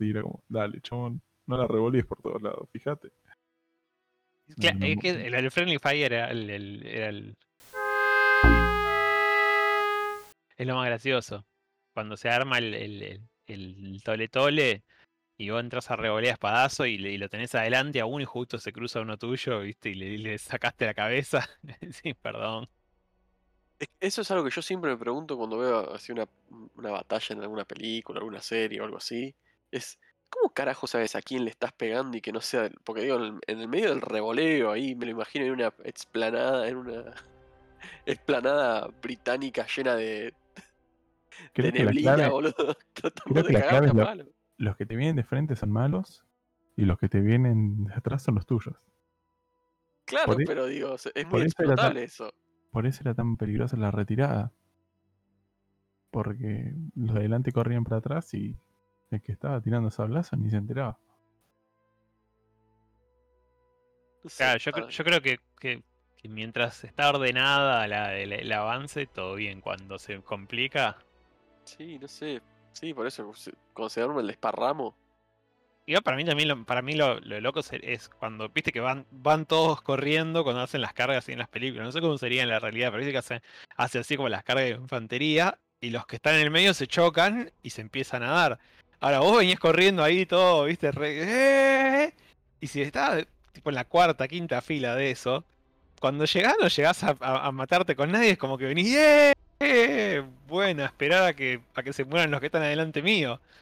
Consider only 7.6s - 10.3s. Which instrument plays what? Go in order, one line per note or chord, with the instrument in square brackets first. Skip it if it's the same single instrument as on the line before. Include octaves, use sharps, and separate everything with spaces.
[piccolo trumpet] G#4 [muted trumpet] C5
[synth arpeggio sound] A#1
[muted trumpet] E5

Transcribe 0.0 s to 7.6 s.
Y era como, dale, chabón, no la revolvíes por todos lados, fíjate. Cla- No, no, es que el, el Friendly Fire era, el, el- era el-